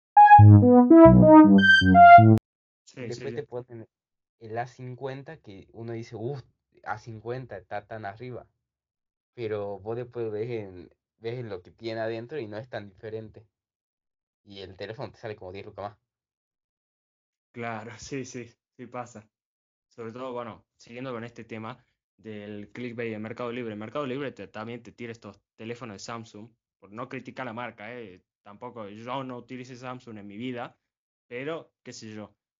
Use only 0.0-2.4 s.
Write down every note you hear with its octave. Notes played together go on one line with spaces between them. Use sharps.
G#5
G#2
B3
E4
B1
D#4
G2
G6
F#2
F5
A2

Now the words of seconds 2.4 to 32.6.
sí, después te ponen el A50 que uno dice, uff, A50 está tan arriba, pero vos después ves, en, ves en lo que tiene adentro y no es tan diferente. Y el teléfono te sale como 10 lucas más. Claro, sí, sí, sí pasa. Sobre todo, bueno, siguiendo con este tema del clickbait de Mercado Libre. Mercado Libre te- también te tira estos teléfonos de Samsung, por no criticar la marca, eh. Tampoco, yo no utilicé Samsung en mi vida, pero qué sé yo.